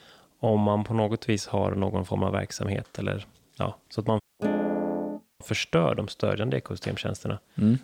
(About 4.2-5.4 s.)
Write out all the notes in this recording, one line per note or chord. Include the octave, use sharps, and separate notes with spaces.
F2 G#3 D4